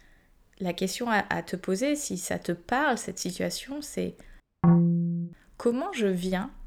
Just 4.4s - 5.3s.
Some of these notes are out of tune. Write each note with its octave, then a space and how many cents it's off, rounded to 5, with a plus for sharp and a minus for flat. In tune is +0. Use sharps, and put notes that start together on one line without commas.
F3 -40